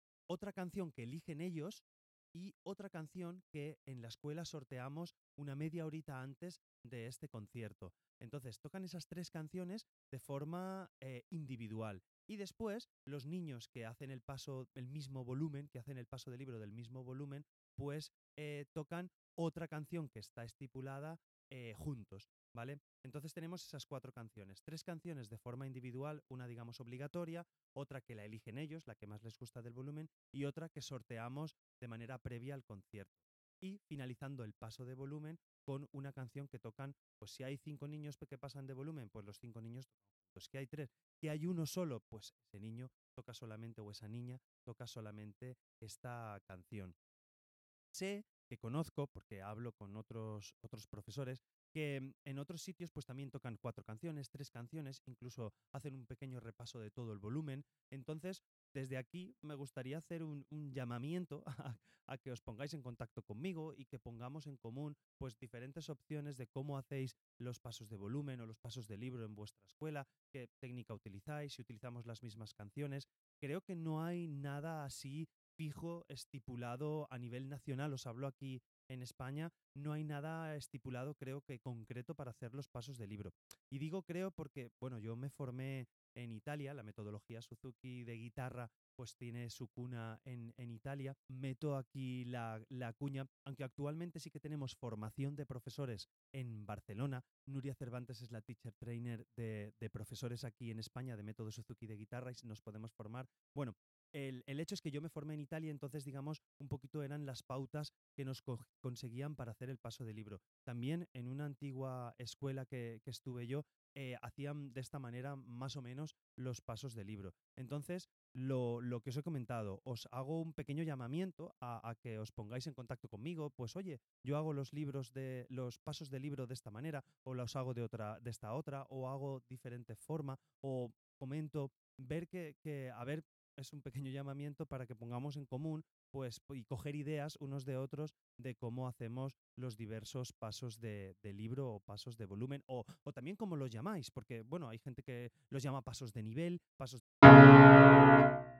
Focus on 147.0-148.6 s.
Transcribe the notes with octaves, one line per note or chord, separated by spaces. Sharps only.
B1 C#3